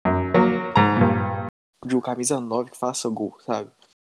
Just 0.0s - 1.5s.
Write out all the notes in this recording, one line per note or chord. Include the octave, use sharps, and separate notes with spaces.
F#2
F#3 A#3
G#2 A#5
G2 A#2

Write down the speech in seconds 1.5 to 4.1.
de um camisa 9 que faça gol, sabe?